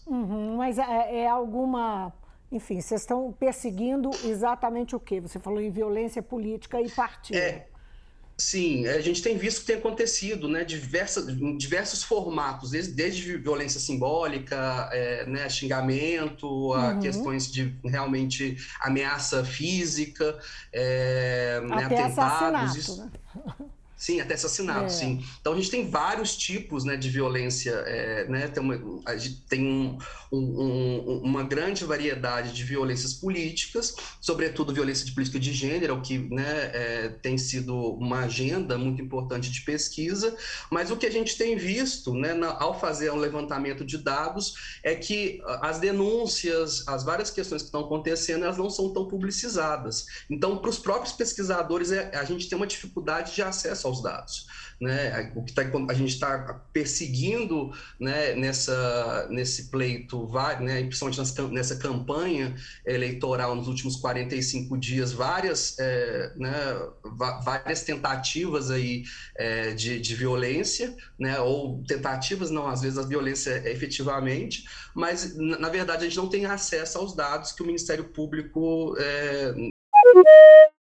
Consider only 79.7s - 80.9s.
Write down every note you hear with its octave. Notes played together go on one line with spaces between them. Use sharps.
G#5
B4
F#4
D#5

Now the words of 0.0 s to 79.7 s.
Uhum, mas é, é alguma enfim, vocês estão perseguindo exatamente o quê? Você falou em violência política e partido. É, sim, a gente tem visto que tem acontecido, né, diversas, diversos formatos, desde, desde violência simbólica, é, né, xingamento, a uhum. questões de realmente ameaça física, é, né, atentados. Isso, né? Sim, até assassinato, é. sim. Então a gente tem vários tipos né, de violência, é, né? Tem, uma, a gente tem um, um, uma grande variedade de violências políticas, sobretudo violência de política de gênero, que né, é, tem sido uma agenda muito importante de pesquisa, mas o que a gente tem visto né, na, ao fazer um levantamento de dados é que as denúncias, as várias questões que estão acontecendo, elas não são tão publicizadas. Então, para os próprios pesquisadores, é, a gente tem uma dificuldade de acesso aos dados. Né? O que tá, a gente está perseguindo né, nessa, nesse pleito, né, principalmente nessa campanha eleitoral nos últimos 45 dias, várias, é, né, várias tentativas aí, é, de, de violência, né, ou tentativas, não, às vezes a violência é efetivamente, mas na verdade a gente não tem acesso aos dados que o Ministério Público é,